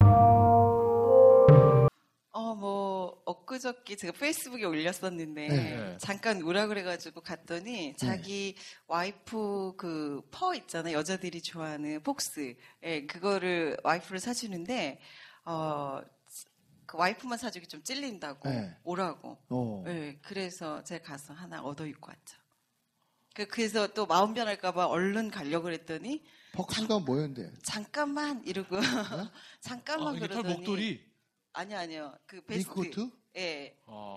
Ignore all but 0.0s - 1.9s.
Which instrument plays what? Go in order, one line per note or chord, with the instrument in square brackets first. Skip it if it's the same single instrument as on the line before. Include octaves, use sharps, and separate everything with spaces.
[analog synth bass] G#2 [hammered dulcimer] A#3
[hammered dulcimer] F4
A#3
G#4
C4
G3
[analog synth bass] D3
[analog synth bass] C3 [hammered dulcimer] D5